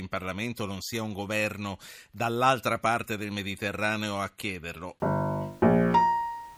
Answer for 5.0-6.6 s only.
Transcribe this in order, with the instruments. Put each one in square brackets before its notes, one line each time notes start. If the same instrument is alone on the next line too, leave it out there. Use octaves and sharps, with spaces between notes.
[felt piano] G1
A#1
A#5